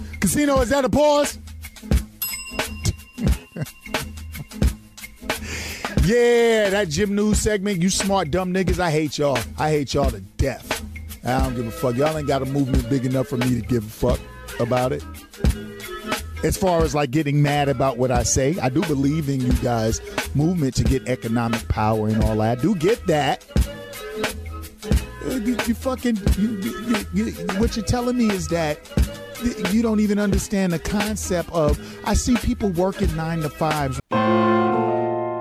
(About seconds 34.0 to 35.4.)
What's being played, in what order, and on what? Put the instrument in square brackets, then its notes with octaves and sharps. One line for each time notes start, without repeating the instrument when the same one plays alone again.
[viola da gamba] A2 [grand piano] C5
[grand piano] F4
F4
F#4
[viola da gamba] A#2 [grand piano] A4
[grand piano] D#5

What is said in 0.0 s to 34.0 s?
Casino, is that a pause? Yeah, that Jim News segment. You smart dumb niggas. I hate y'all. I hate y'all to death. I don't give a fuck. Y'all ain't got a movement big enough for me to give a fuck about it. As far as like getting mad about what I say, I do believe in you guys' movement to get economic power and all that. I do get that. Uh, You, you fucking, you, you, what you're telling me is that you don't even understand the concept of. I see people working nine to fives